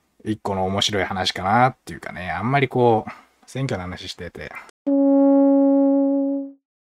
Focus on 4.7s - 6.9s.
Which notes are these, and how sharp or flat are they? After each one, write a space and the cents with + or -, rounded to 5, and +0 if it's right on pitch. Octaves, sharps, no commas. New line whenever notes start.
C#4 -5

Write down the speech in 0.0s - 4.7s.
一個の面白い話かなっていうかね、あんまりこう、選挙の話してて、